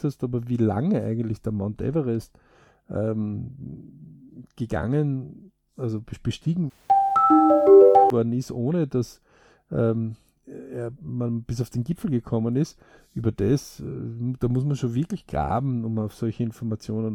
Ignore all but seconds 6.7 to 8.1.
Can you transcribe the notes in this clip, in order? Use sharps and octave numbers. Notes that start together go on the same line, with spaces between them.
G5
E6
D#4
D5
G4
B4
G5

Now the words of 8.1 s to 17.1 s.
worden ist, ohne dass ähm, er, man bis auf den Gipfel gekommen ist, über das, äh, da muss man schon wirklich graben, um auf solche Informationen